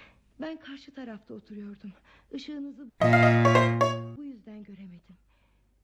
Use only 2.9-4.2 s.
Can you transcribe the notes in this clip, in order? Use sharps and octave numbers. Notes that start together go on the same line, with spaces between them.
A#2 D#5
F5
D#5
C#5
C5
C#5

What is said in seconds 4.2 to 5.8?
bu yüzden göremedim.